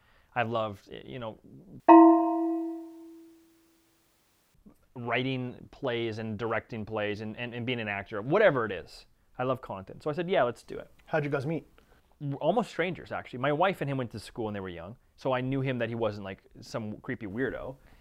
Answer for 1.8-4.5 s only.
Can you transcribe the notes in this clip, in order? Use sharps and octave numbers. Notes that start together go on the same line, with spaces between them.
E4 E5 F5 A#5 C6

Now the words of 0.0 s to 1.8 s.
I've loved, you know,